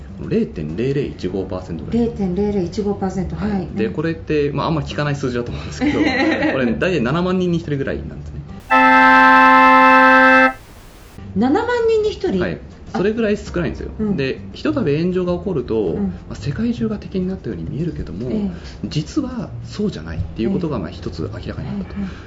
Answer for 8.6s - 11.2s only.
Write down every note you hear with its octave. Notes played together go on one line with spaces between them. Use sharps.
C4 C5 E5 A5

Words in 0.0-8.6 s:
0.0015%ぐらい。0.0015%はい、でこれって、まあ、あんま聞かない数字だと思うんですけど これ大体7万人に1人ぐらいなんですね、